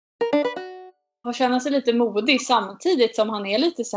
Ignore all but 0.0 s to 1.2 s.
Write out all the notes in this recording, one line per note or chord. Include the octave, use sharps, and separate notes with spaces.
A#4
D4
B4
F#4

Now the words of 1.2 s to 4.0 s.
får känna sig lite modig samtidigt som han är lite så